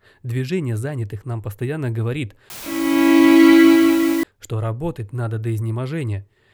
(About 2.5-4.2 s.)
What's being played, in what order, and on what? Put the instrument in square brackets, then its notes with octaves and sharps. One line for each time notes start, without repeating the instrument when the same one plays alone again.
[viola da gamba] C#4 E4